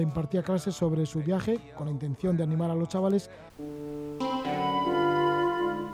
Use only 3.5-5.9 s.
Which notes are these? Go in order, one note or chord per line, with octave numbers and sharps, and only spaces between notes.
D3
C4 B5
F#2 D3 F#5
G2 F4
G#2